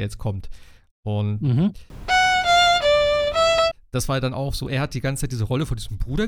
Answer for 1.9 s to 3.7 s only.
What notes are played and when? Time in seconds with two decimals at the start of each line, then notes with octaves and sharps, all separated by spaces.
2.09 F#5
2.46 F5
2.82 D5
3.34 E5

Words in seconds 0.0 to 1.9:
jetzt kommt. Und mhm.